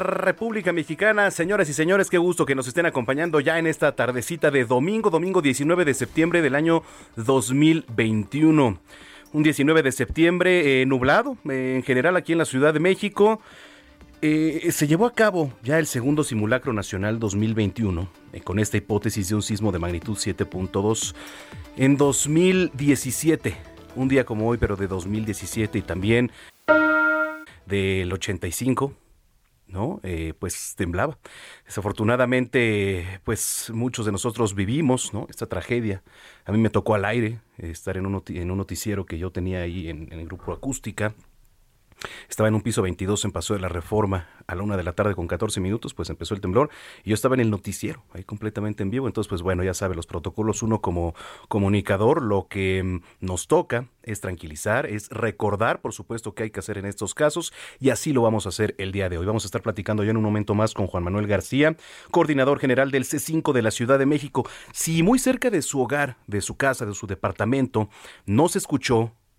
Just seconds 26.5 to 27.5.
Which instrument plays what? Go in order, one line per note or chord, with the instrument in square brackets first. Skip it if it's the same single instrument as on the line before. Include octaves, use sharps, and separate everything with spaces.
[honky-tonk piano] D#4 [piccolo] F6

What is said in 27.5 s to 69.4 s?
del 85, ¿no? Eh, pues temblaba. Desafortunadamente, pues muchos de nosotros vivimos, ¿no? Esta tragedia. A mí me tocó al aire eh, estar en un, en un noticiero que yo tenía ahí en, en el grupo Acústica. Estaba en un piso 22 en Paso de la Reforma a la una de la tarde con 14 minutos, pues empezó el temblor y yo estaba en el noticiero, ahí completamente en vivo. Entonces, pues bueno, ya sabe, los protocolos, uno como comunicador, lo que mm, nos toca es tranquilizar, es recordar, por supuesto, qué hay que hacer en estos casos y así lo vamos a hacer el día de hoy. Vamos a estar platicando ya en un momento más con Juan Manuel García, coordinador general del C5 de la Ciudad de México. Si muy cerca de su hogar, de su casa, de su departamento, no se escuchó